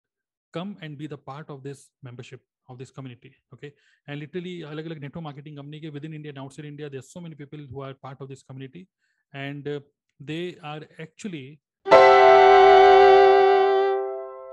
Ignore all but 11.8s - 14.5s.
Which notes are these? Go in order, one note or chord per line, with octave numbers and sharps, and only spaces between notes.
G4 C5 E5 F#5 A5